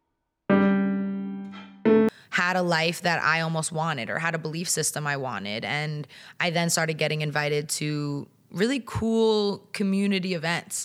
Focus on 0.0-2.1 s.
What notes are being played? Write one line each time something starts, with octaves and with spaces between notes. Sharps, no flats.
G3
A3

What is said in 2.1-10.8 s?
had a life that I almost wanted or had a belief system I wanted. And I then started getting invited to really cool community events.